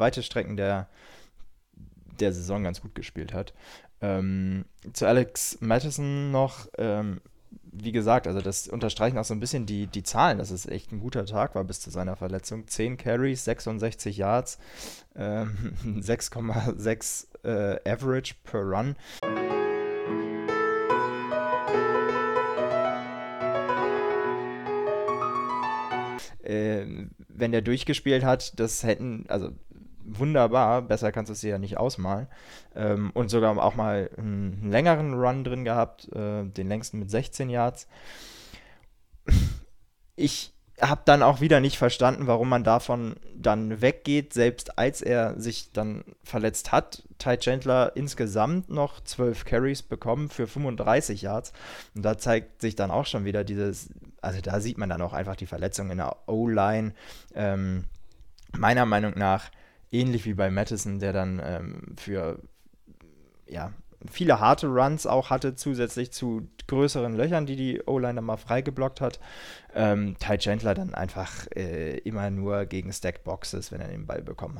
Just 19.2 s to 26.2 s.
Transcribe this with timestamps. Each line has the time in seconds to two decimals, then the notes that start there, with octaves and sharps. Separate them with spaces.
19.23 A2 E3 C#5
19.36 F#4
19.50 G#4
20.06 A2 E3
20.48 A4
20.90 B2 B4
21.31 D#5
21.52 B4
21.67 G#4
21.73 B2 A4
21.94 B4
22.09 A4
22.15 B4
22.36 B4
22.57 B2 D#5
22.71 E5
22.85 F#5
23.40 B2 E5
23.55 C#5
23.69 B4
23.77 F#4
23.82 G#4
23.96 G#4
24.10 F#4
24.24 B2
24.66 G#4
24.87 D#5
25.08 B2 C#6
25.21 D#6
25.35 C#6
25.49 B5
25.63 A5
25.91 B2 F#5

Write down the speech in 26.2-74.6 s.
Äh, wenn der durchgespielt hat, das hätten, also wunderbar, besser kannst du es dir ja nicht ausmalen. Ähm, und sogar auch mal einen längeren Run drin gehabt, äh, den längsten mit 16 Yards. Ich habe dann auch wieder nicht verstanden, warum man davon dann weggeht, selbst als er sich dann verletzt hat. Ty Chandler insgesamt noch 12 Carries bekommen für 35 Yards. Und da zeigt sich dann auch schon wieder dieses, also da sieht man dann auch einfach die Verletzung in der O-Line. Ähm, meiner Meinung nach ähnlich wie bei Madison, der dann ähm, für ja, viele harte Runs auch hatte, zusätzlich zu größeren Löchern, die die O-Line mal freigeblockt hat. Ähm, Ty Chandler dann einfach äh, immer nur gegen Stack-Boxes, wenn er den Ball bekommen